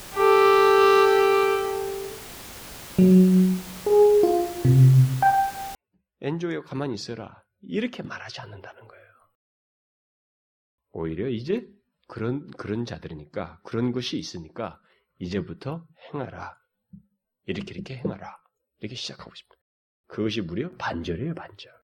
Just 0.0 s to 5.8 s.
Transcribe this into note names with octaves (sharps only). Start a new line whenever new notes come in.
G4 A4
F#3
G#4
F4
C3
G5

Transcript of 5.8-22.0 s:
엔조이어 가만히 있어라. 이렇게 말하지 않는다는 거예요. 오히려 이제 그런, 그런 자들이니까, 그런 것이 있으니까, 이제부터 행하라. 이렇게 이렇게 행하라. 이렇게 시작하고 있습니다. 그것이 무려 반절이에요, 반절.